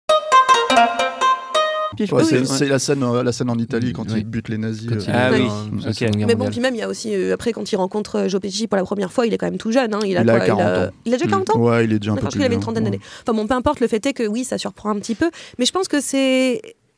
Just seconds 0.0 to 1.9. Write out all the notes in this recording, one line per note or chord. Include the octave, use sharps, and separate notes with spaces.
D#5
C5
C5
A#4
C4
A#3
C4
C5
D#5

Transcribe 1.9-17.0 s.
piges. Ouais, Oui, c'est oui. la scène, euh, la scène en Italie quand Oui. il bute les nazis. Euh, Ah oui. la Ok. Seconde Guerre Mais bon, puis même, il y a aussi, euh, après, quand il rencontre euh, Joe Pesci pour la première fois, il est quand même tout jeune. Hein. Il a, Il a quoi 40 il a, ans. il a déjà 40 ans Ouais, il est déjà un peu je plus crois qu'il avait une trentaine d'années. Enfin bon, peu importe, le fait est que oui, ça surprend un petit peu. Mais je pense que c'est.